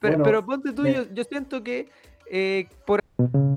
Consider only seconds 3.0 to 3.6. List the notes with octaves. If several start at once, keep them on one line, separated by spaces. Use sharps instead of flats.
B2
C#3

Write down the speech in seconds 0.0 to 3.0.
pero, ponte tú, yo, siento que eh, por